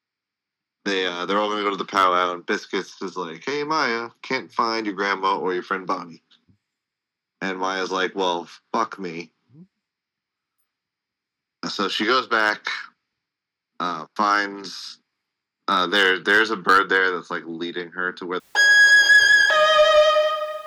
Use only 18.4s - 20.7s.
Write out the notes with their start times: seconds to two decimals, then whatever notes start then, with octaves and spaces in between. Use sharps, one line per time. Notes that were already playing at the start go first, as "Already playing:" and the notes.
18.56 G#6
19.52 D#5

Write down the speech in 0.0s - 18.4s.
they uh, they're all gonna go to the powwow, and Biscuits is like, "Hey Maya, can't find your grandma or your friend Bonnie," and Maya's like, "Well, fuck me." So she goes back, uh, finds uh, there there's a bird there that's like leading her to where